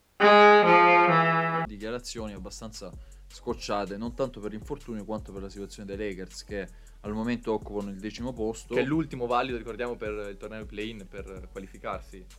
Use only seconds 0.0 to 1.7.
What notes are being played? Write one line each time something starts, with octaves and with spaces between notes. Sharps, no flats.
G#3
F3
E3